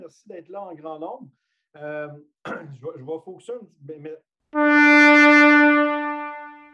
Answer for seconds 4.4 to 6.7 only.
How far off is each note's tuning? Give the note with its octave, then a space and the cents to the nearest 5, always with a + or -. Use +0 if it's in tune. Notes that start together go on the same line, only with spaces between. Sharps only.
D4 +10